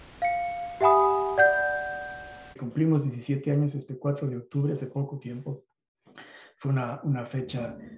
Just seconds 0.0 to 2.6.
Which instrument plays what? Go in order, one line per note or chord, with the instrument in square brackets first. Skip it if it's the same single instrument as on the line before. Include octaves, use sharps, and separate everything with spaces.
[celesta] F5 C#7
G4 E5 F#5 G#5 B5 D#6
D5 F#5 G6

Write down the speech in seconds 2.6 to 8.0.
Cumplimos 17 años este 4 de octubre, hace poco tiempo. Fue una, una fecha